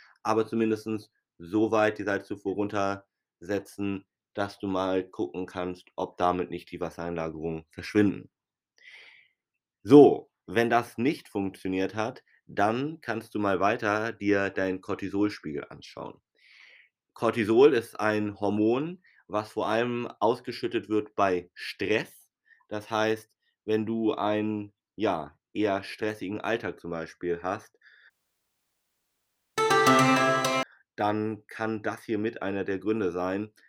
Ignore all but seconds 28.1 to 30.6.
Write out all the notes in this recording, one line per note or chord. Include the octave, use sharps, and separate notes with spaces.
A4
G4
C3
C4
E4
C4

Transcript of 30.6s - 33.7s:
dann kann das hier mit einer der Gründe sein,